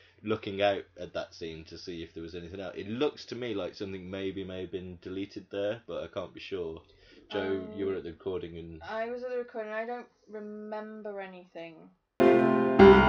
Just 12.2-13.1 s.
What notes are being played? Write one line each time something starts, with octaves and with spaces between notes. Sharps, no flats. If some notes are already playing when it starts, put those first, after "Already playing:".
Already playing: C3 A3 F4 C5
C2 C3 G3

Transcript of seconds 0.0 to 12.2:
looking out at that scene to see if there was anything else. It looks to me like something maybe may have been deleted there, but I can't be sure. Joe, you were at the recording and I was at the recording. I don't remember anything.